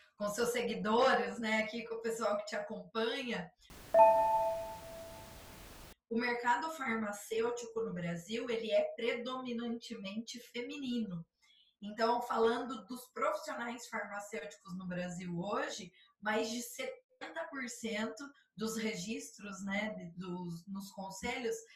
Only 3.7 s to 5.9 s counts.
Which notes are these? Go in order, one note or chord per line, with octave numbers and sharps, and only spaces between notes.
E5 A5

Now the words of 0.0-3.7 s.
com seus seguidores, né, aqui com o pessoal que te acompanha,